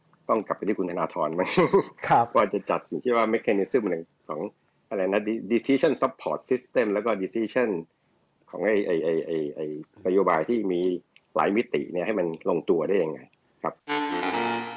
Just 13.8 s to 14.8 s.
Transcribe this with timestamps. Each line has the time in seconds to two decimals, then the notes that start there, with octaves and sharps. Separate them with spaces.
13.89 D3
14.00 D3
14.11 F2
14.22 F#2
14.33 A#2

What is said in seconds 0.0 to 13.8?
ต้องกลับไปที่คุณธนาธรมัน ครับว่าจะจัดอยู่ที่ว่า mechanism หนึ่งของ อะไรนะ decision support system แล้วก็ decision ของไอ้ไอ้ไอ้ไอ้ไอ้นโยบายที่มีหลายมิติเนี่ยให้มันลงตัวได้ยังไง